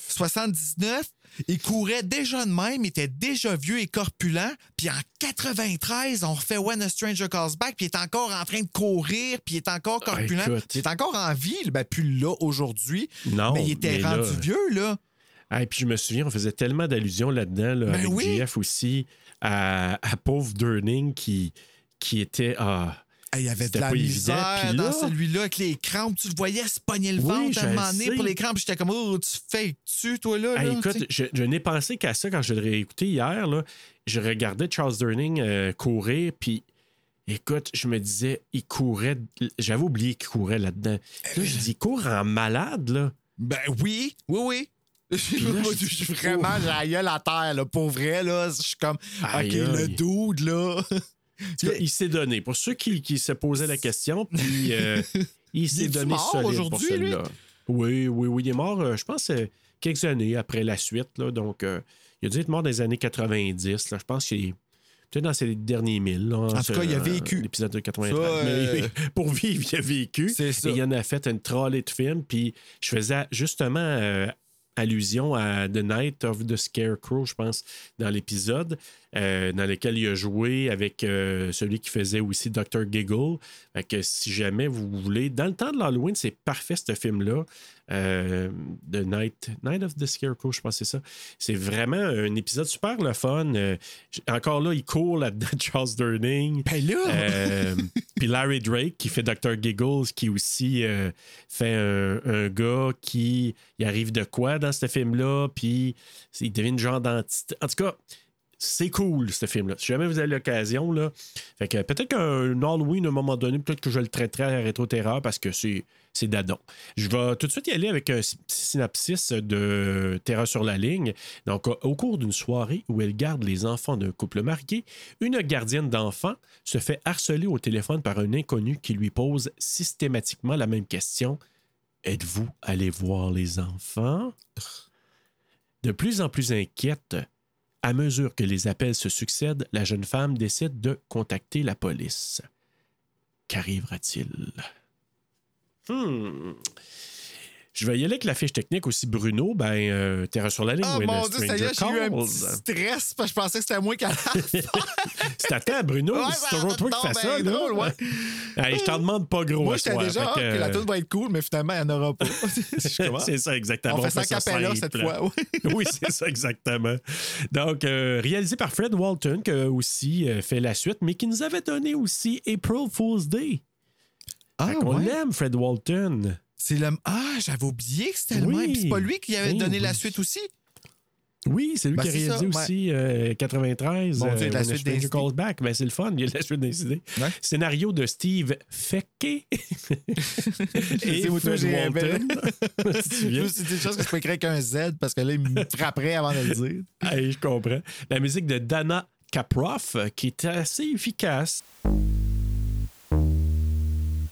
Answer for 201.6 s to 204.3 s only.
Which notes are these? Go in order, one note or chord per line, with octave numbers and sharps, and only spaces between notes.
G#1
D#2